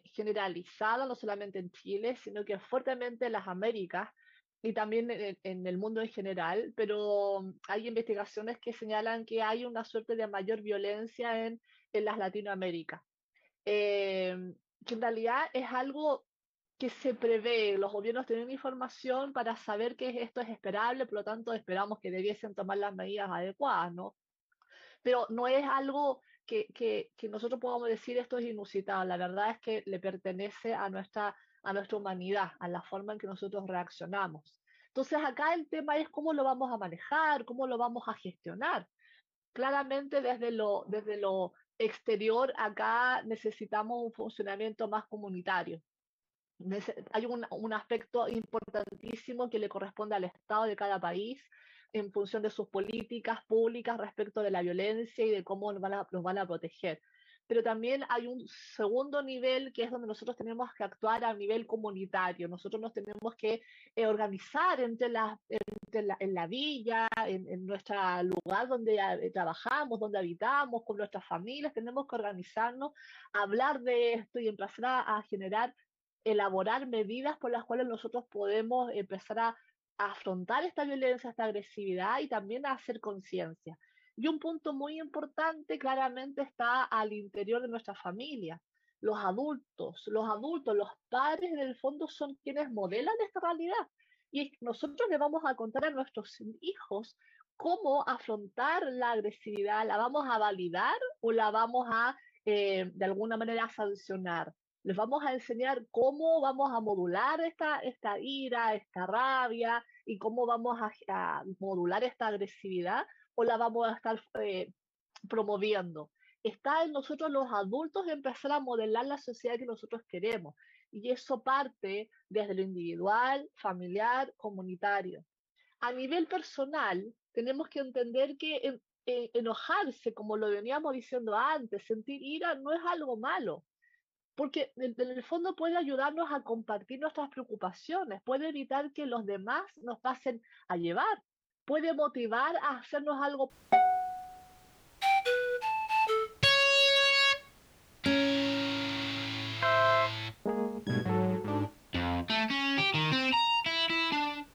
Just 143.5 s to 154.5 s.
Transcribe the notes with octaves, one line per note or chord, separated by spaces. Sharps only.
F#5
G5
B4
A5
A5
A4
C#5
A2 C#4 A#4
C5 E5
G#3 A#3 G#4
G#2 B2 G3 A3 G#6
G#2 F#3 F#4 A4
G#2 D4
F2
A3
C#4
G4
D#3
C4
A#5
E4
E4
D4